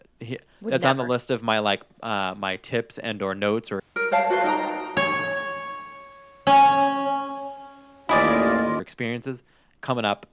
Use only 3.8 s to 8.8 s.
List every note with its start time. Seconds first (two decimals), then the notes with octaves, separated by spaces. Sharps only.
3.96 A#4
4.11 C5 C#5 F5 A5
4.30 F#4 A4 B4 C5
4.44 D#4 G5 A#5
4.97 C#5
6.47 C#4
8.09 A1 D#2 E4 F4 G#4 D5 D#5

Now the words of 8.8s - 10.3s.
experiences coming up.